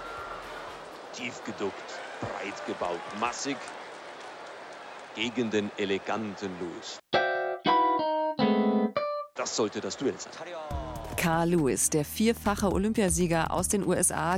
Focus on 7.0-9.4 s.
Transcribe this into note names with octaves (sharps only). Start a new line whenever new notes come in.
F#4 C5 D5 E5 F5 G5
D#4 E4 F#4 B4 F5 B5
D#4
G#3 A3 B3 C4
D5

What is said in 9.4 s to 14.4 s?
Das sollte das Duell sein. Carl Lewis, der vierfache Olympiasieger aus den USA